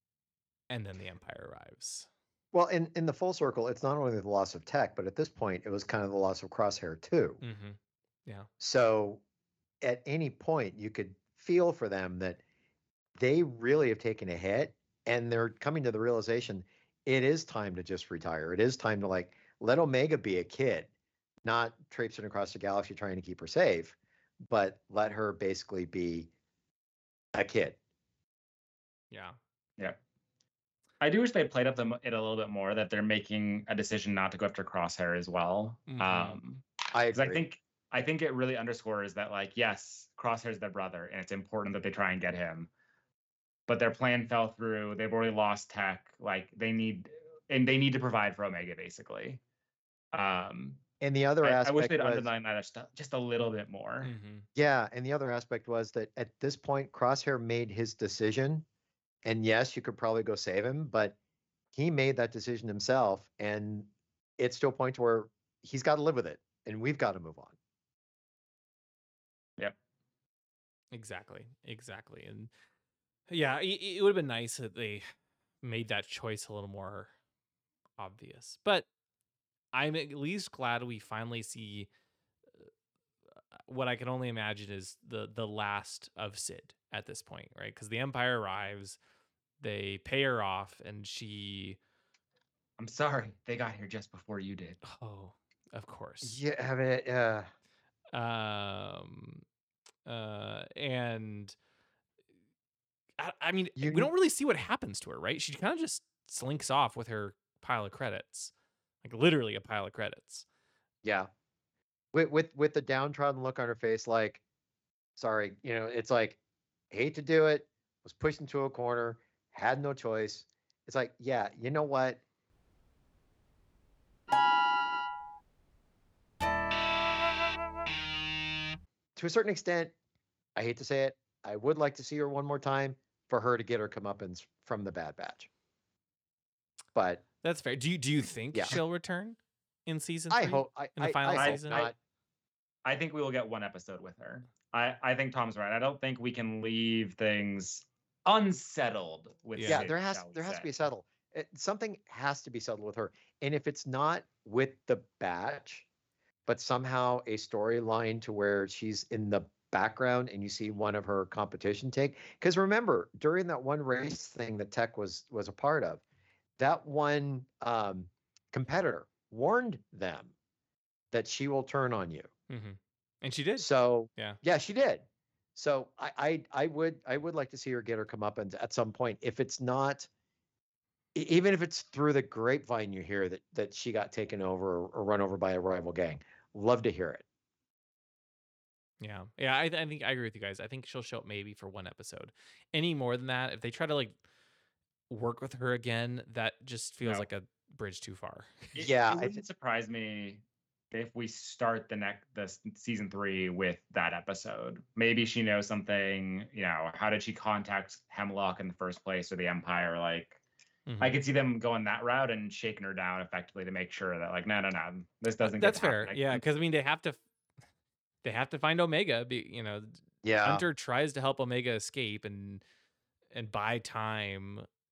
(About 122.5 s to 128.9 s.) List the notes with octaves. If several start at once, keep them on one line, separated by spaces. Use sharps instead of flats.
G#5 B5 F6
D#1 D#2 E4 A4 D5 D#5
F#4 G4
D#3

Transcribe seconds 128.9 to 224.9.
To a certain extent, I hate to say it, I would like to see her one more time for her to get her comeuppance from the Bad Batch. But that's fair do you do you think Yeah. she'll return in season I hope I, in the I- final I season? not. I think we will get one episode with her. I, I think Tom's right. I don't think we can leave things unsettled with Yeah. yeah, Cid, there has shall we there has to be say. settled. It, something has to be settled with her, and if it's not with the batch, but somehow a storyline to where she's in the background and you see one of her competition take. Because remember, during that one race thing that Tech was was a part of, that one um, competitor warned them that she will turn on you. Mhm. And she did So Yeah. yeah, she did. So I, I I would I would like to see her get her come up and at some point. If it's not, even if it's through the grapevine, you hear that that she got taken over or, or run over by a rival gang. Love to hear it. Yeah, yeah, I, I think I agree with you guys. I think she'll show up maybe for one episode. Any more than that, if they try to like work with her again, that just feels No. like a bridge too far. It- Yeah, it I wouldn't surprise me if we start the next the season three with that episode. Maybe she knows something. You know, how did she contact Hemlock in the first place or the Empire? Like, I Mhm. could see them going that route and shaking her down effectively to make sure that like, no, no, no, this doesn't. get That's to happen fair. again. Yeah, because I mean they have to, they have to find Omega. Be you know, Yeah, Hunter tries to help Omega escape and and buy time,